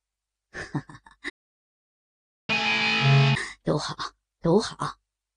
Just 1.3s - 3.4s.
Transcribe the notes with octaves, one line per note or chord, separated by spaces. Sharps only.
A3 G#5
C#3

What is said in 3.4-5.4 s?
都好。”都好，